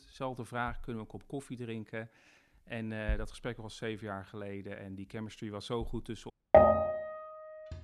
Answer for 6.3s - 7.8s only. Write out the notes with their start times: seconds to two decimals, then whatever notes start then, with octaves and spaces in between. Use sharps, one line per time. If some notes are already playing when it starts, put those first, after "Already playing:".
6.54 D#5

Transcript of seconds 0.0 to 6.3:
Zelfde vraag, kunnen we een kop koffie drinken? En uh, dat gesprek was zeven jaar geleden en die chemistry was zo goed tussen